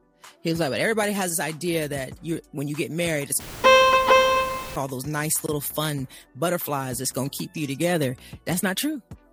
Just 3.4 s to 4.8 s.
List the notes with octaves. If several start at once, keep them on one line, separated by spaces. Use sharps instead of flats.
C5
C5